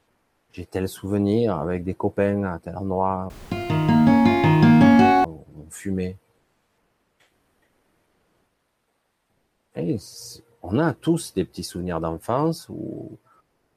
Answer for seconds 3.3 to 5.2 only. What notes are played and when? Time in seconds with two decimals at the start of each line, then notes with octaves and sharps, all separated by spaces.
3.51 F4
3.70 D#3
3.88 A#3
4.07 C#4
4.25 F4
4.44 D#3
4.62 A#3
4.81 C#4
4.99 F#4